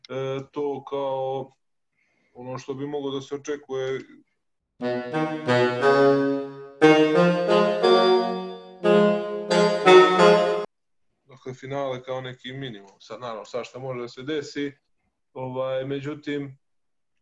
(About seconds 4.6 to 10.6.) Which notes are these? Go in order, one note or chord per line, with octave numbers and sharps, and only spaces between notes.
B2
D#3
B2
C#3
D#3
F3
F3 G#3
F#3 A#3
F3 G#3
F3 G#3
D#3 F#3
F3 G#3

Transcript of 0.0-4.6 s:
to kao ono što bi moglo da se očekuje